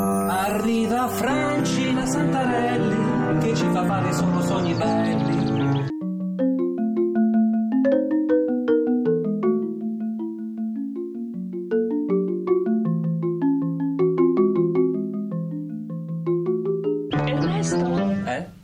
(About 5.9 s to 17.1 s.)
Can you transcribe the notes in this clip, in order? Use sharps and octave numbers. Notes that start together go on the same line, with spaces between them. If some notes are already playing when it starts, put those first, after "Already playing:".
Already playing: D#4
F#3
F#3
C4 C5
F4
A3
F4
A3
A3
A3
C4
C#5
D#4 C5
D#4
D#4 B4
B3
D#4 A#4
B3
E3 A4
G#3
A3 F#4
E4
A3
A3
E4
A3
A3
C#4
F4
A#3
F#3
F4
A#3 A4
D4
F#3 G4
F4
F4 F#4
A3
E3
E3
F4
C#4
E3
C#4
E3 F#4
C4 F4
G#3 F#4
E3 F4
C4 F#4
G#3
G#3
E3
D4
A3
E3
E3
E3 F4
A3 F#4
E3 G4
D4 G#4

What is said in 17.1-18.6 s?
Ernesto, Eh?